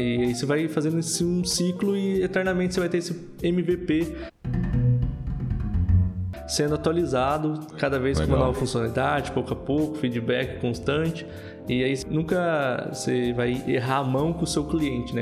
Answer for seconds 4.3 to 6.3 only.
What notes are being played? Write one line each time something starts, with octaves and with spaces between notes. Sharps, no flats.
B2
F3
D3
B2
D3
C#3
D3
B2
A2
G#2
F2
F#2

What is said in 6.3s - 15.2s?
sendo atualizado cada vez Legal. com uma nova funcionalidade, pouco a pouco, feedback constante. E aí nunca você vai errar a mão com o seu cliente, né?